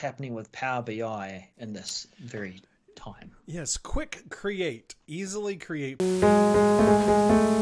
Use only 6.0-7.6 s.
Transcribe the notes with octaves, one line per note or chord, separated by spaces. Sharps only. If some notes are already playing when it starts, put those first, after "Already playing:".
Already playing: F#3
G#3
G#3
A3
G#3
G#3
A3